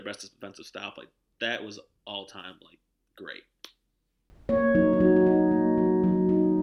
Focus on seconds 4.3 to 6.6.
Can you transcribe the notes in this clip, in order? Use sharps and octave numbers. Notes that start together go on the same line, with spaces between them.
A#3 C#5
F#3 D#4
D#4
F#3 F#4
F#4
D#4
A#3
F#3
F#3
D#4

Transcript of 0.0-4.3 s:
best defensive stop? Like, that was all time like great.